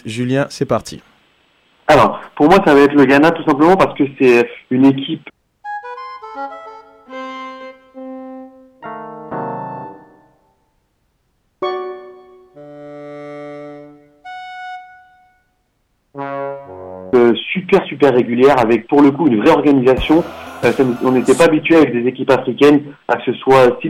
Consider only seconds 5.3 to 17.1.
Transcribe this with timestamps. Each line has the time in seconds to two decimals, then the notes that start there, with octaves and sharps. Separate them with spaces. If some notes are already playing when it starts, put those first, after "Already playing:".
5.65 G#5
5.84 B4
5.97 C6
6.23 A4
6.35 C#4
6.51 E5
6.66 A4
7.08 C4 C5
7.96 C4
8.83 D#3 A3 F5 A#5
9.31 C3 D#3 F#3 A#3 A5
9.70 G2
11.62 F#4 D5 C#6
12.56 D3
14.25 F#5
16.16 C#3
16.66 F#2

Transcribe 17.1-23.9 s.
euh, super super régulière avec pour le coup une vraie organisation. Euh, ça on n'était pas habitué avec des équipes africaines à que ce soit si